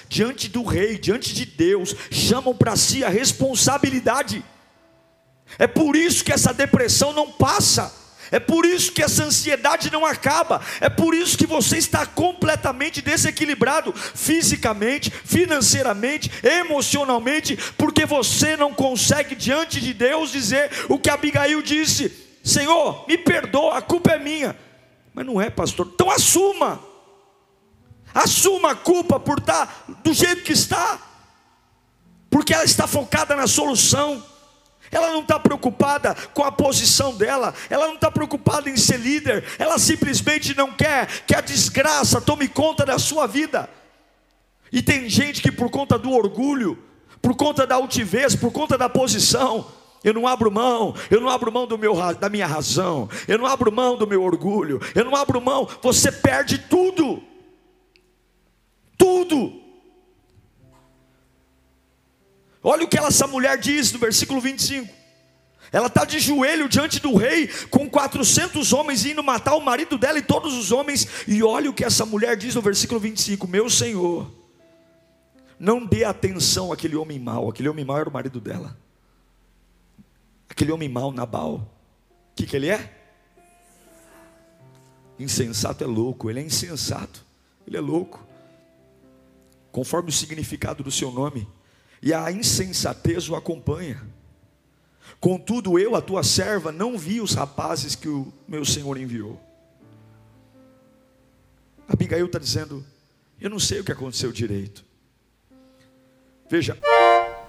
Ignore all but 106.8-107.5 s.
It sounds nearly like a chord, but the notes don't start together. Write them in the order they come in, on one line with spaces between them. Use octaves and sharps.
D5 A#4 F5 G5 F4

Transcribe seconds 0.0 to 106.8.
diante do rei, diante de Deus, chamam para si a responsabilidade. É por isso que essa depressão não passa. É por isso que essa ansiedade não acaba. É por isso que você está completamente desequilibrado fisicamente, financeiramente, emocionalmente, porque você não consegue diante de Deus dizer o que Abigail disse: Senhor, me perdoa, a culpa é minha. Mas não é, pastor. Então assuma. Assuma a culpa por estar do jeito que está, porque ela está focada na solução. Ela não está preocupada com a posição dela, ela não está preocupada em ser líder, ela simplesmente não quer que a desgraça tome conta da sua vida. E tem gente que, por conta do orgulho, por conta da altivez, por conta da posição, eu não abro mão, eu não abro mão do meu, da minha razão, eu não abro mão do meu orgulho, eu não abro mão, você perde tudo tudo. Olha o que essa mulher diz no versículo 25. Ela está de joelho diante do rei, com 400 homens indo matar o marido dela e todos os homens. E olha o que essa mulher diz no versículo 25: Meu senhor, não dê atenção àquele homem mau. Aquele homem mau era o marido dela. Aquele homem mau, Nabal. O que, que ele é? Insensato é louco, ele é insensato, ele é louco. Conforme o significado do seu nome, e a insensatez o acompanha. Contudo, eu, a tua serva, não vi os rapazes que o meu senhor enviou. Abigail está dizendo: Eu não sei o que aconteceu direito. Veja,